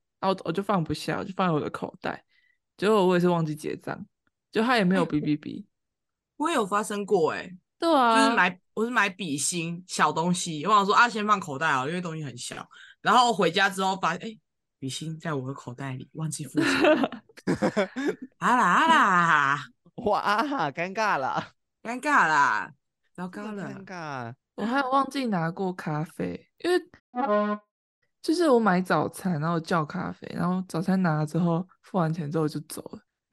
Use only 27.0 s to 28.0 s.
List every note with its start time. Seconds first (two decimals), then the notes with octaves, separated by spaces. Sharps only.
27.16 B3
27.21 C#4
27.26 G#3